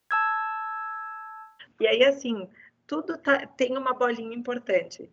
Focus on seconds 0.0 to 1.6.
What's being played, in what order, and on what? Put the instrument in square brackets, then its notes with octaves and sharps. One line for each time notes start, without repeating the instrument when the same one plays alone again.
[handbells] A5 E6 G#6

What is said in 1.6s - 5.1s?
E aí, assim, tudo tá, tem uma bolinha importante.